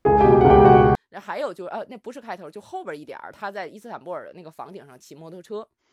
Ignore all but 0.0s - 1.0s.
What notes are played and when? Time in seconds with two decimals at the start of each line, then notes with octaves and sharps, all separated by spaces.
0.05 C#2 G#4 G#5
0.21 B2 G4 G5
0.41 C#2 F#5
0.50 G4 G5
0.65 B2 F#4 F#5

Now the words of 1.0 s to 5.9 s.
然后还有就是呃，那不是开头，就后边一点他在伊斯坦布尔的那个房顶上骑摩托车，